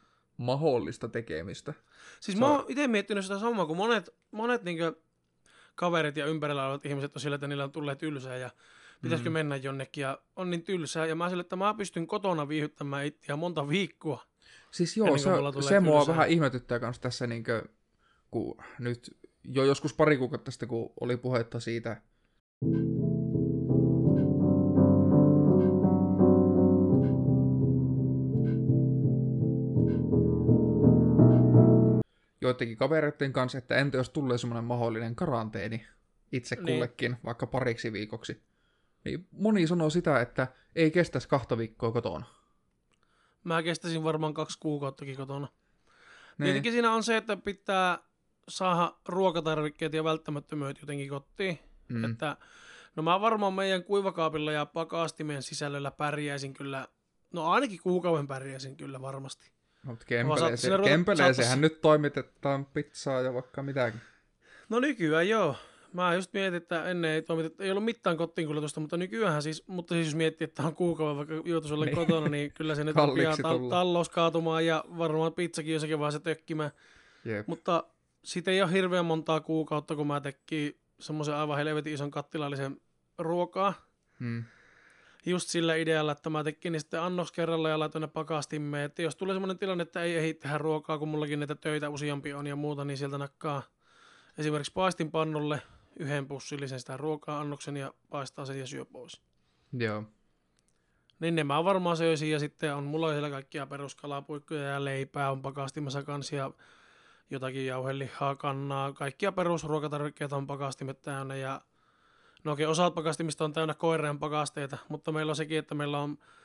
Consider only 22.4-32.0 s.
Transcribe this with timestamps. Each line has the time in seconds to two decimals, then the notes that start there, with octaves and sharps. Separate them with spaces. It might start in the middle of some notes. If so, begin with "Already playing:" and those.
22.62 E2 C3 E3 A3 E4
22.98 E2 C3 E3 A3 E4
23.33 E2 C3 E3 A3 E4
23.69 E2 C3 E3 A3 E4
24.04 G2 D3 F#3 C4
24.40 G2 D3 F#3 C4
24.75 G2 D3 F#3 C4
25.11 G2 D3 F#3 C4
25.46 G2 F#3 C4 F#4
25.83 G2 F#3 C4 F#4
26.18 G2 F#3 C4 F#4
26.54 G2 F#3 C4 F#4
26.90 E2 C3 G3
27.25 E2 C3 G3
27.61 E2 C3 G3
27.97 E2 C3 G3
28.32 C2 C3 E3 A3
28.68 C2 C3 E3 A3
29.04 C2 C3 E3 A3
29.39 C2 C3 E3 A3
29.75 E1 E2 B2 A3
30.11 E1 E2 B2 A3
30.47 E1 E2 B2 A3
30.82 E1 E2 B2 A3
31.18 B1 B2 F#3 A3 E4
31.54 B1 B2 F#3 A3 E4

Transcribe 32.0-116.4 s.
joidenkin kavereiden kanssa, että entä jos tulee semmoinen mahdollinen karanteeni itse Niin. kullekin, vaikka pariksi viikoksi. Niin moni sanoo sitä, että ei kestäisi kahta viikkoa kotona. Mä kestäisin varmaan kaksi kuukauttakin kotona. Niin. Tietenkin siinä on se, että pitää saada ruokatarvikkeet ja välttämättömyydet jotenkin kotiin. Mm. Mm. Että, no mä varmaan meidän kuivakaapilla ja pakastimen sisällöllä pärjäisin kyllä, no ainakin kuukauden pärjäisin kyllä varmasti. Mutta Vaan saat- Kempeleeseen, ruveta- Kempeleeseenhän nyt toimitetaan pizzaa ja vaikka mitäkin. No nykyään joo. Mä just mietin, että ennen ei toimitettu, ei ollut mitään kotiinkuljetusta, mutta nykyään siis, mutta siis jos miettii, että on kuukauden vaikka joutuisi olla Niin. kotona, niin kyllä se nyt on pian tullut. tal- talous kaatumaan ja varmaan pizzakin jossakin vaiheessa tökkimään. Jep. Mutta siitä ei ole hirveän montaa kuukautta, kun mä tekin semmoisen aivan helvetin ison kattilallisen ruokaa. Mm. Just sillä idealla, että mä tekin niin sitten annoks kerralla ja laitoin ne pakastimeen. Että jos tulee semmoinen tilanne, että ei ehdi tehdä ruokaa, kun mullakin näitä töitä useampi on ja muuta, niin sieltä nakkaa esimerkiksi paistinpannulle yhden pussillisen sitä ruokaa annoksen ja paistaa sen ja syö pois. Joo. Niin ne mä varmaan söisin ja sitten on mulla siellä kaikkia peruskalapuikkoja ja leipää on pakastimessa kanssa ja jotakin jauhelihaa, kannaa, kaikkia perusruokatarvikkeita on pakastimet täynnä ja no okei, osat pakastimista on täynnä koirien pakasteita, mutta meillä on sekin, että meillä on